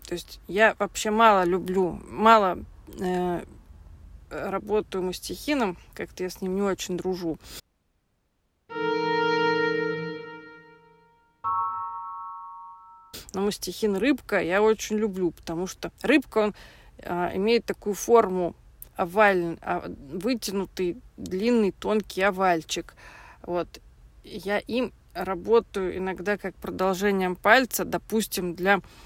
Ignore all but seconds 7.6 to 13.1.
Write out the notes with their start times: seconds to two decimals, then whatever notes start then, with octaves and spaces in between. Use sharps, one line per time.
8.72 E3 D#4 A4 A#4
11.44 A#5 C#6 E6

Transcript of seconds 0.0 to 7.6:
То есть я вообще мало люблю, мало э, работаю мастихином, как-то я с ним не очень дружу.